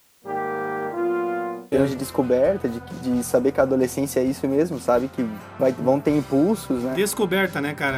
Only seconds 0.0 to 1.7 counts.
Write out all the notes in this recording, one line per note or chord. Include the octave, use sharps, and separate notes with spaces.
G#2 D#3 G3 A#3 G4
A#2 F#3 B3 F4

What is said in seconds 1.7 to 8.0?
termos de descoberta, de, de saber que a adolescência é isso mesmo, sabe? Que vai, vão ter impulsos, né? Descoberta, né, cara?